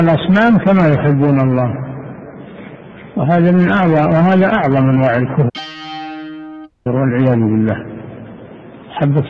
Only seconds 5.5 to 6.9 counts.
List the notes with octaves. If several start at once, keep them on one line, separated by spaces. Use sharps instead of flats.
D#4 G5